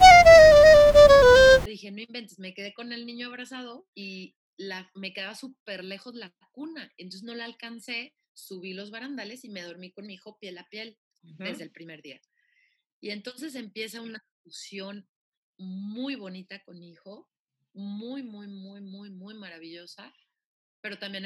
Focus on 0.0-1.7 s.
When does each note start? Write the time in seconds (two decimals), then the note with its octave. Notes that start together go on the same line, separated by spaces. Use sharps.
0.01 F#5
0.11 F5
0.25 E5
0.38 D#5
0.52 D5
0.63 D#5
0.74 D5
0.94 D5
1.08 C#5
1.22 B4
1.36 C5